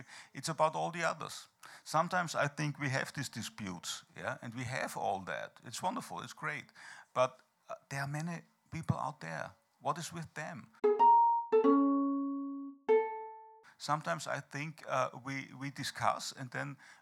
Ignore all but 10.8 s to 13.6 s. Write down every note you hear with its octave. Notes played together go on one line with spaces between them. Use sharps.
G#4
A#5
A4
C#4
A4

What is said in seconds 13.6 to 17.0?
Sometimes I think uh, we, we discuss, and then,